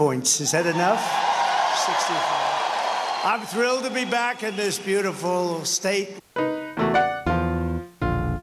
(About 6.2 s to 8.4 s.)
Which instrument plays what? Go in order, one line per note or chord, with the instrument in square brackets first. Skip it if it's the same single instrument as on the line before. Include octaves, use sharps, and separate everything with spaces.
[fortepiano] D#4 B4
E2 A3 F#4
D5 F#5
[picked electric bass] E2 [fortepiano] F3 F4
[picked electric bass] E1 A#1 D3 [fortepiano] F4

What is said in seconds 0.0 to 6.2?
points. Is that enough? 65. I'm thrilled to be back in this beautiful state